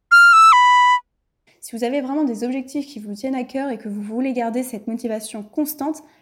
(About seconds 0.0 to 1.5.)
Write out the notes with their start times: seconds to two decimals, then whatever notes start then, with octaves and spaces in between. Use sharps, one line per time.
0.12 F6
0.33 E6
0.53 B5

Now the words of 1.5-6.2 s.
Si vous avez vraiment des objectifs qui vous tiennent à cœur et que vous voulez garder cette motivation constante,